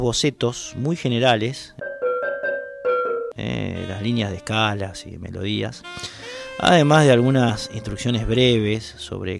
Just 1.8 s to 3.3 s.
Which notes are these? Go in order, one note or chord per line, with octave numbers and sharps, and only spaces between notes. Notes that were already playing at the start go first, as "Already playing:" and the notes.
C#5
B4
C#5
C#5
B4
A#4